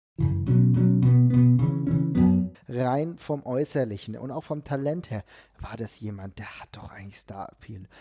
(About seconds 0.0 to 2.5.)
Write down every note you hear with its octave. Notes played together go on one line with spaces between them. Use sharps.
F#2 C#3 E3
B2 F#3 C#4
B2 F#3 C#4
B2 B3
B2 B3
C#3 E3 C#4
C#3 E3 C#4
F#2 F#3 B3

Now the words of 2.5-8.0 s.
Rein vom Äußerlichen und auch vom Talent her war das jemand, der hat doch eigentlich Star-Appeal.